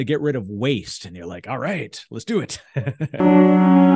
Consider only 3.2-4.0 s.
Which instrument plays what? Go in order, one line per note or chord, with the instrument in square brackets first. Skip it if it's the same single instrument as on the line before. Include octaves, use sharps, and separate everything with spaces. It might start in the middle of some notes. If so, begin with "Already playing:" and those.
Already playing: [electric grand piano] F#3 [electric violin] D4
[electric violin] C#4